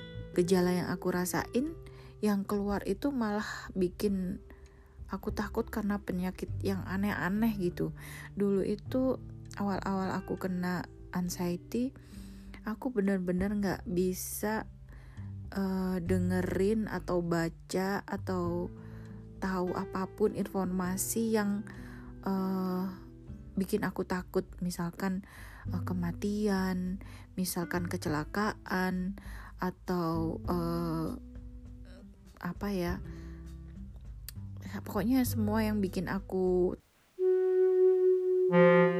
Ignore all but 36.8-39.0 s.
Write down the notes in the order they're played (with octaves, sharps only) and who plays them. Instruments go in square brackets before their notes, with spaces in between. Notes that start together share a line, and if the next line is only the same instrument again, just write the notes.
[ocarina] F#4
[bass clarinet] F3 [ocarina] F#4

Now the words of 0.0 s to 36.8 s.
gejala yang aku rasain yang keluar itu malah bikin aku takut karena penyakit yang aneh-aneh gitu. Dulu itu awal-awal aku kena anxiety aku benar-benar nggak bisa uh, dengerin atau baca atau tahu apa pun informasi yang uh, bikin aku takut. Misalkan uh, kematian misalkan kecelakaan atau uh, apa ya pokoknya semua yang bikin aku